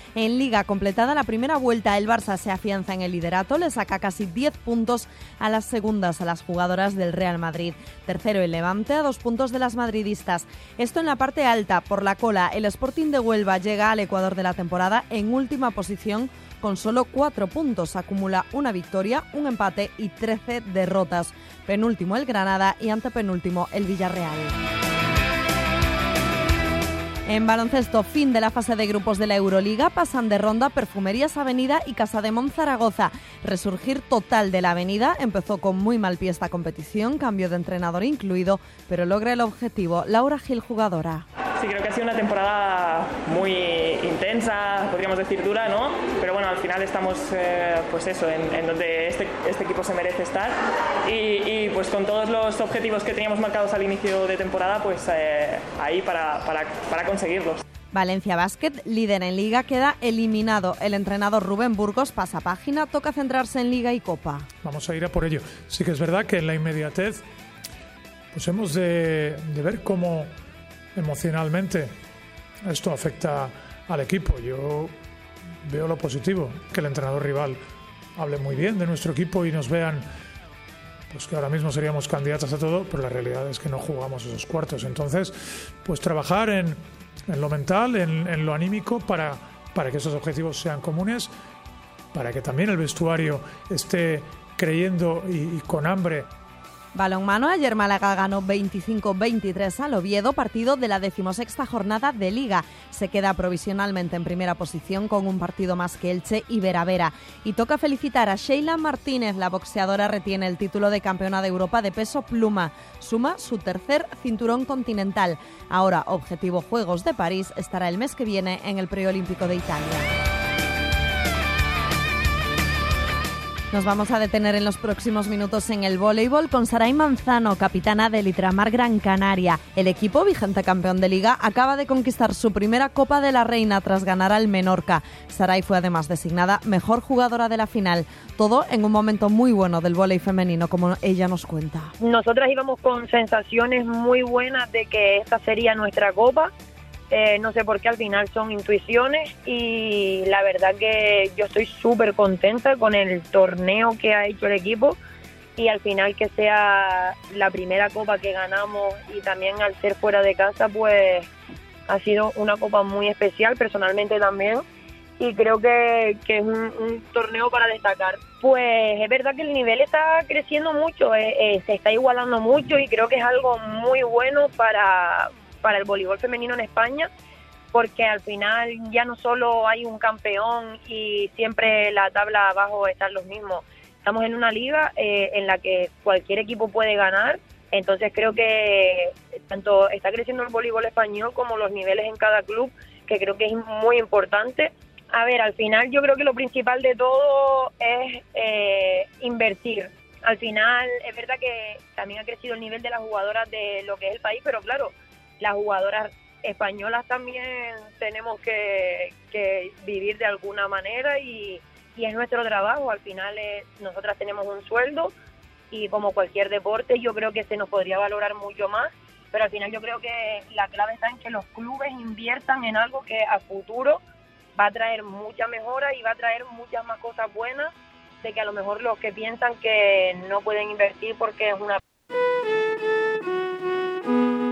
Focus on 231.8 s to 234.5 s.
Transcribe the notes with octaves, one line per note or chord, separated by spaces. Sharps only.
B4
A4
A4
F#4
F#4
B3 G#4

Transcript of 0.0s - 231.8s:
En Liga completada la primera vuelta, el Barça se afianza en el liderato, le saca casi 10 puntos a las segundas a las jugadoras del Real Madrid. Tercero el Levante a dos puntos de las madridistas. Esto en la parte alta, por la cola, el Sporting de Huelva llega al Ecuador de la temporada en última posición con solo cuatro puntos. Acumula una victoria, un empate y 13 derrotas. Penúltimo el Granada y antepenúltimo el Villarreal. En baloncesto, fin de la fase de grupos de la Euroliga, pasan de ronda Perfumerías Avenida y Casa de Monzaragoza. Resurgir total de la avenida empezó con muy mal pie esta competición, cambio de entrenador incluido, pero logra el objetivo. Laura Gil, jugadora. Sí, creo que ha sido una temporada muy intensa, podríamos decir dura, ¿no? Pero bueno, al final estamos, eh, pues eso, en, donde este, este, equipo se merece estar y, pues con todos los objetivos que teníamos marcados al inicio de temporada, pues eh, ahí para, para, para conseguirlos. Valencia Basket, líder en liga, queda eliminado. El entrenador Rubén Burgos pasa página, toca centrarse en liga y copa. Vamos a ir a por ello. Sí que es verdad que en la inmediatez pues hemos de, de ver cómo emocionalmente esto afecta al equipo. Yo veo lo positivo, que el entrenador rival hable muy bien de nuestro equipo y nos vean pues que ahora mismo seríamos candidatos a todo, pero la realidad es que no jugamos esos cuartos. Entonces, pues trabajar en, lo mental, en, lo anímico, para, para que esos objetivos sean comunes, para que también el vestuario esté creyendo y con hambre Balonmano, ayer Málaga ganó 25-23 al Oviedo, partido de la decimosexta jornada de Liga. Se queda provisionalmente en primera posición con un partido más que Elche y Vera Vera. Y toca felicitar a Sheila Martínez, la boxeadora retiene el título de campeona de Europa de peso pluma. Suma su tercer cinturón continental. Ahora, objetivo Juegos de París, estará el mes que viene en el preolímpico de Italia. Nos vamos a detener en los próximos minutos en el voleibol con Saray Manzano, capitana del Litramar Gran Canaria. El equipo, vigente campeón de liga, acaba de conquistar su primera Copa de la Reina tras ganar al Menorca. Saray fue además designada mejor jugadora de la final. Todo en un momento muy bueno del voleibol femenino, como ella nos cuenta. Nosotras íbamos con sensaciones muy buenas de que esta sería nuestra Copa eh, no sé por qué al final son intuiciones y la verdad que yo estoy súper contenta con el torneo que ha hecho el equipo y al final que sea la primera copa que ganamos y también al ser fuera de casa pues ha sido una copa muy especial personalmente también y creo que, es un, torneo para destacar. Pues es verdad que el nivel está creciendo mucho, eh, eh, se está igualando mucho y creo que es algo muy bueno para, para el voleibol femenino en España, porque al final ya no solo hay un campeón y siempre la tabla abajo están los mismos. Estamos en una liga eh, en la que cualquier equipo puede ganar, entonces creo que tanto está creciendo el voleibol español como los niveles en cada club, que creo que es muy importante. A ver, al final yo creo que lo principal de todo es eh, invertir. Al final es verdad que también ha crecido el nivel de las jugadoras de lo que es el país, pero claro, las jugadoras españolas también tenemos que, vivir de alguna manera y, es nuestro trabajo. Al final nosotras tenemos un sueldo y como cualquier deporte yo creo que se nos podría valorar mucho más, pero al final yo creo que la clave está en que los clubes inviertan en algo que a futuro va a traer mucha mejora y va a traer muchas más cosas buenas de que a lo mejor los que piensan que no pueden invertir porque es una